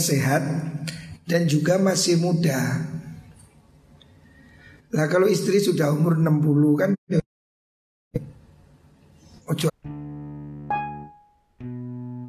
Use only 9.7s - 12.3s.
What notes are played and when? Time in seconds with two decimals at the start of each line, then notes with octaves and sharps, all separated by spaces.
9.84 D2 D3
10.70 G#5
11.60 B2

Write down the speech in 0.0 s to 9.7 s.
sehat Dan juga masih muda. Lah kalau istri sudah umur 60 kan Ojo